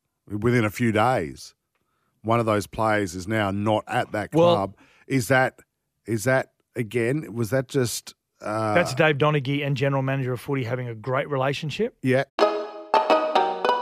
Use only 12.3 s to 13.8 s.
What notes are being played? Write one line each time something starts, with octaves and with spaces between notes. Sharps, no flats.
E4 G#4 D#5
A#4 D#5 A5
D#4 B4 D#5
F#3 G4 A#4
B4 B5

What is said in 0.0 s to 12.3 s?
within a few days, one of those players is now not at that Well- club. is that is that again? Was that just uh, That's Dave Donaghy and general manager of footy having a great relationship, yeah?